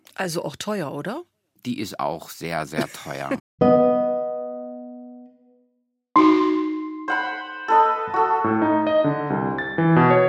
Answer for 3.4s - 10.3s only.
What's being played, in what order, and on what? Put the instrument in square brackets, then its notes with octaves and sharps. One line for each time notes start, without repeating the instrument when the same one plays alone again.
[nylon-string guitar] B3 D#5
[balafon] D#4 F#4 [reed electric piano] C6
[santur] C5 F#5 B5
A4 B4 D#5
F#4 A4
[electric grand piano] A2
D#4
D#5
D3
C2
A6
E3
B2
C#5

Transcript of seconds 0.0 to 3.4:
Also auch teuer, oder? Die ist auch sehr, sehr teuer.